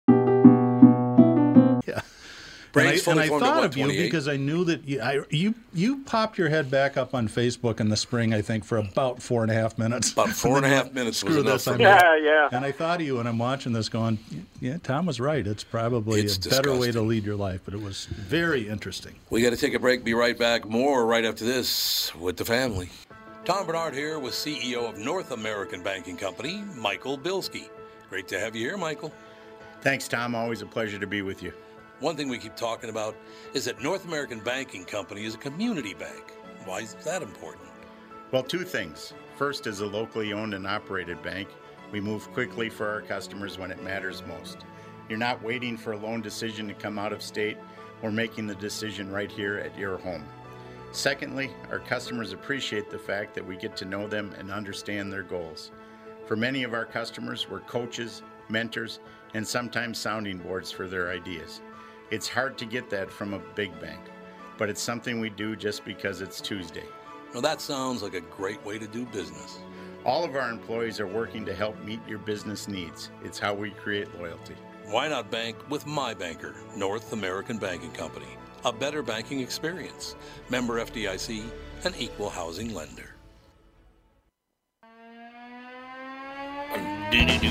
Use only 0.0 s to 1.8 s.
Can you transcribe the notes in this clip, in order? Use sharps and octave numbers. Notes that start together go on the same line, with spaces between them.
B2 G4
G4
B2
B2
B2 E4
D4
B2 C4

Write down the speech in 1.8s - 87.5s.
Yeah. Brain's and I, fully and I thought what, of you because I knew that you, I, you you popped your head back up on Facebook in the spring, I think, for about four and a half minutes. About four and a half went, minutes was Screw enough this. for I'm me. out." Yeah, yeah. And I thought of you, and I'm watching this, going, "Yeah, Tom was right. It's probably It's a better way to lead your life." But it was very interesting. We got to take a break. Be right back. More right after this with the family. Tom Barnard here with CEO of North American Banking Company, Michael Bilski. Great to have you here, Michael. Thanks, Tom. Always a pleasure to be with you. One thing we keep talking about is that North American Banking Company is a community bank. Why is that important? Well, two things. First, as a locally owned and operated bank, we move quickly for our customers when it matters most. You're not waiting for a loan decision to come out of state, we're making the decision right here at your home. Secondly, our customers appreciate the fact that we get to know them and understand their goals. For many of our customers, we're coaches, mentors, and sometimes sounding boards for their ideas. It's hard to get that from a big bank, but it's something we do just because it's Tuesday. Well, that sounds like a great way to do business. All of our employees are working to help meet your business needs. It's how we create loyalty. Why not bank with my banker, North American Banking Company? A better banking experience. Member FDIC, an equal housing lender.